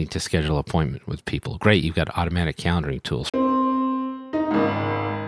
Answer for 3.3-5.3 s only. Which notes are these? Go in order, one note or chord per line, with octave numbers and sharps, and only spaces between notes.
C4
D#4
G#1 C#2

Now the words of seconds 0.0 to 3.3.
need to schedule appointment with people. Great, you've got automatic calendaring tools